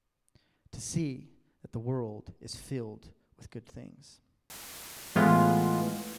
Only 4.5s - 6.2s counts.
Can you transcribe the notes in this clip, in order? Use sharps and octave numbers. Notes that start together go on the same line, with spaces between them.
A2 E3 G#3 B3 F4